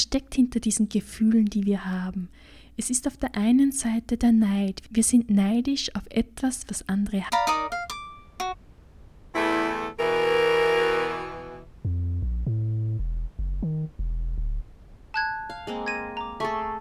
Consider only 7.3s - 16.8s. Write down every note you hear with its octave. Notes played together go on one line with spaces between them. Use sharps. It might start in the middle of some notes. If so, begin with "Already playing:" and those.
D5 F5 A#5 B5
D#4 A#4 D5 D#6
F5
D6
F#4
E2 A3 E4
B2 E3 A#4
F2
A#1
A2
E1
F#1
D#3
E1
D1
A5 F#6 G#6
F5
G#3 A#3 C4
G#6 A#6 D#7
A#5 D6
A3 G#4 A4 E5 C#6